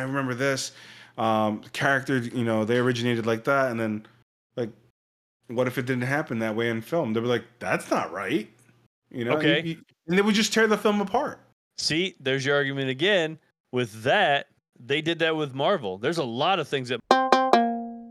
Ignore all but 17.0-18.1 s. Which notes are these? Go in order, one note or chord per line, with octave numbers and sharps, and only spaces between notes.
C4
C4
A#3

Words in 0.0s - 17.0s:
remember this um, character. You know, they originated like that, and then what if it didn't happen that way in film? They'd be like, "That's not right." You know, Okay. You- you- and they would just tear the film apart. See, there's your argument again. With that, they did that with Marvel. There's a lot of things that